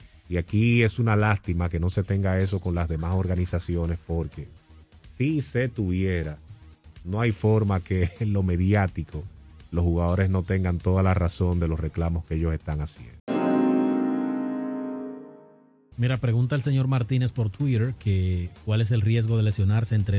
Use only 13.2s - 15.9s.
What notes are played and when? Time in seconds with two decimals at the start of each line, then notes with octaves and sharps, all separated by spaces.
13.28 D3 D#3 F#3 G#3 A#3 C4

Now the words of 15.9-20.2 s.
Mira, pregunta el señor Martínez por Twitter que cuál es el riesgo de lesionarse entre